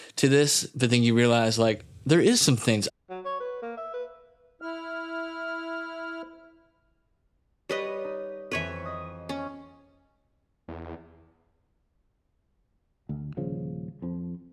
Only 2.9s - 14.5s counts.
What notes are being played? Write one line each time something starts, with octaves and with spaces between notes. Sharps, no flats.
F#3
C#5
B4
A#3
E5
B4
E4 F6
G3 B4 C#5 D#5
D#4
F2 E3 B4 C#5 E5
D#5 D#6
C#4
E2
D2
D#1 C#3 F3
F2 F3